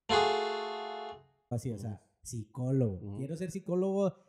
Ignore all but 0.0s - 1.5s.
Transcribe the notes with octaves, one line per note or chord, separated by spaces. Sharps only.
A3 F4 F#4 G#4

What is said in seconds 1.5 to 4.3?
así, o sea, psicólogo. Quiero ser psicólogo